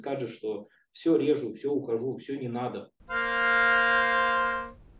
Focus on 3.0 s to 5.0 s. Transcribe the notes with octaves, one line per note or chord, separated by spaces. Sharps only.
A#3 C5 F5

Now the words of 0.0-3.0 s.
скажет, что все режу, все ухожу, все не надо.